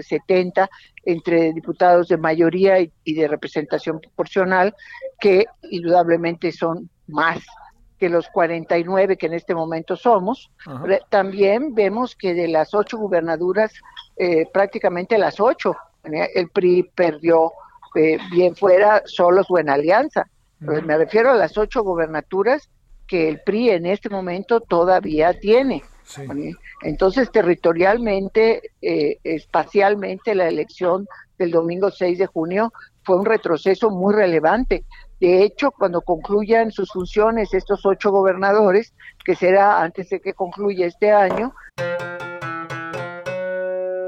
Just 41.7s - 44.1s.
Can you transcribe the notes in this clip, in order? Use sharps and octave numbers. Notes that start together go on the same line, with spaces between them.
F3
F3
F3
E3
E3
F#3
F3
F#3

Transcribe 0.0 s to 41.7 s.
70 entre diputados de mayoría y, de representación proporcional, que indudablemente son más que los 49 que en este momento somos. También vemos que de las ocho gubernaturas, eh, prácticamente las ocho, eh, el PRI perdió eh, bien fuera solos o en alianza. me refiero a las ocho gubernaturas que el PRI en este momento todavía tiene. Entonces, territorialmente, eh, espacialmente, la elección del domingo 6 de junio fue un retroceso muy relevante. De hecho, cuando concluyan sus funciones estos ocho gobernadores, que será antes de que concluya este año,